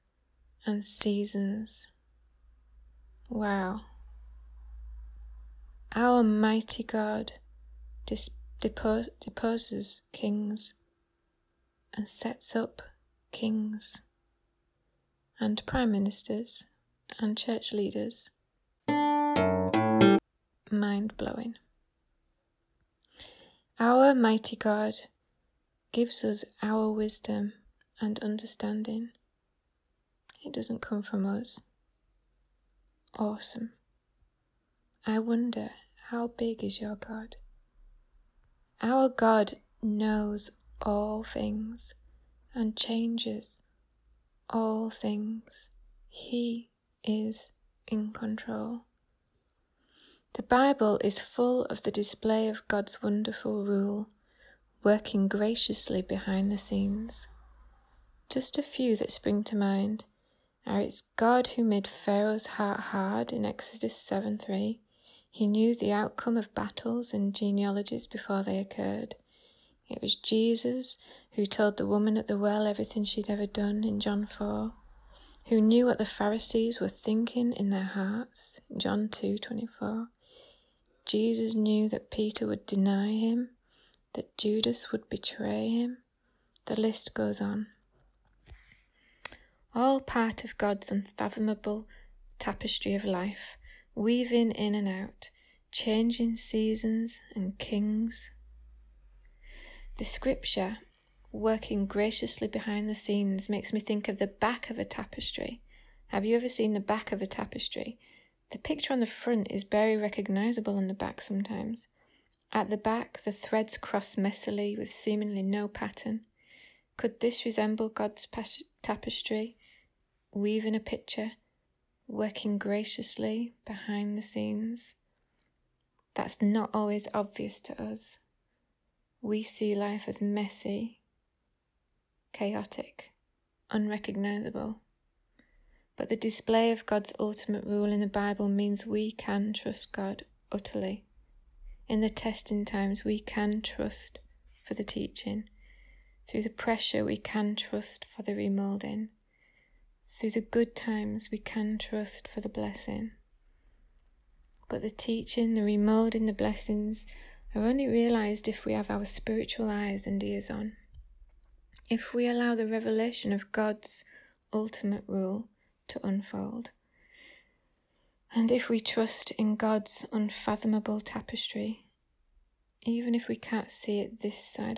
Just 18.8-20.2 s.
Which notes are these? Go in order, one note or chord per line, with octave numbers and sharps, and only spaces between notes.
D4
F#2
A2
G3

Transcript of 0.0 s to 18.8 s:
and seasons. Wow. Our mighty God dis- depo- deposes kings and sets up kings and prime ministers and church leaders